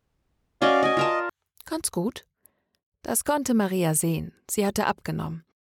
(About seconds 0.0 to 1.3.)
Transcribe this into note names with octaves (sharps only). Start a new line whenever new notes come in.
C#4 F#4 D5 D#5 F5
D5 D#5 G#5
F4 A#4 A5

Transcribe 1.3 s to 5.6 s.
Ganz gut. Das konnte Maria sehen. Sie hatte abgenommen.